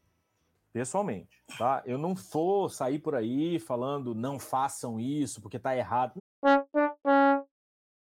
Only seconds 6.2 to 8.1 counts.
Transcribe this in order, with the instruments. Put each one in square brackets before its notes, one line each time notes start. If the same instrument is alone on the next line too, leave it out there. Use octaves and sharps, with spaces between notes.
[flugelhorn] C#4
D4
C#4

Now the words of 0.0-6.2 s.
pessoalmente, tá? Eu não vou sair por aí falando não façam isso porque tá errado.